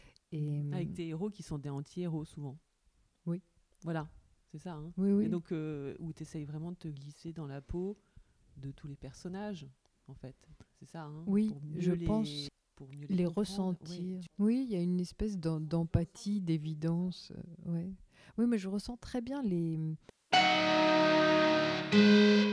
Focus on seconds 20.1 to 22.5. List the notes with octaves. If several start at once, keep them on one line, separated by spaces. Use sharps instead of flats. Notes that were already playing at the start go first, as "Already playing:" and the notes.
D2 F#3 D#4 F#5
G#3 B4 C5